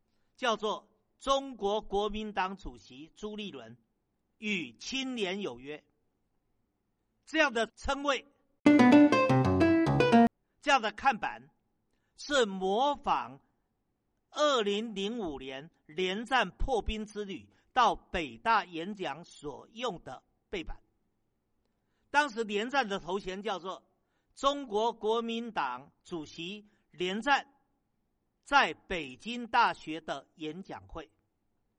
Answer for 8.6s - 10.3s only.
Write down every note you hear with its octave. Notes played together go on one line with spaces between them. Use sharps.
D4
B3
D4
C5
C3
F#2
E4
C#2
B4
A#3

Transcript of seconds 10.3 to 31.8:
这样的看板是模仿二零零五年连战破冰之旅到北大演讲所用的背板。当时连战的头衔叫做。中国国民党主席连战在北京大学的演讲会，